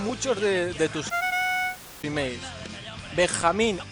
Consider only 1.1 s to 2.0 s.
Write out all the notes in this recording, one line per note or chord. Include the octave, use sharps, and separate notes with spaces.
F5
F#5
F#5